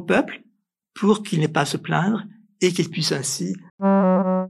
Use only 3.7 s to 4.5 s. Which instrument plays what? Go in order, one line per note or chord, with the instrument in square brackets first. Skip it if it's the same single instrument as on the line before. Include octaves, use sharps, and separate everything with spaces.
[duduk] G3
F#3
G3
F#3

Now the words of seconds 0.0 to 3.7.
peuple pour qu'il n'ait pas à se plaindre et qu'il puisse ainsi,